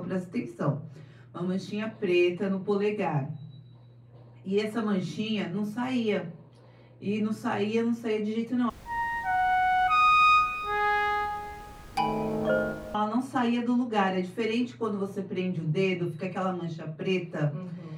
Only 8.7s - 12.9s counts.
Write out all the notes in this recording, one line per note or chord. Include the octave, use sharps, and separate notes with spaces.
A#5
F#5
D#6
G#4
G#1 A2 D#3 A3 G5 G#5 B5
C5 D#5 D6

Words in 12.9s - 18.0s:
Ela não saía do lugar. É diferente quando você prende o dedo, fica aquela mancha preta Uhum.